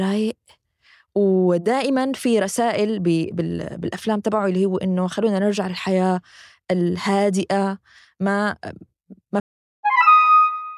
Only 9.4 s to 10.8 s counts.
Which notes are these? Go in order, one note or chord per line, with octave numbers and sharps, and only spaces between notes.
G#5
C6
B5
E6
D#6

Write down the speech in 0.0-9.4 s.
رايق ودائما في رسائل بالأفلام تبعه اللي هو إنه خلونا نرجع للحياة الهادئة ما ما